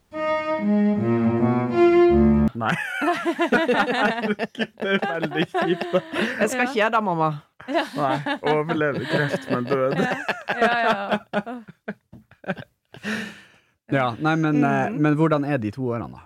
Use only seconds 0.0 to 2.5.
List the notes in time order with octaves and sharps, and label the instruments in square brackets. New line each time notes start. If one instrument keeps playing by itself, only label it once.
[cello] D#4
G#3
A#2
B2
F4
D2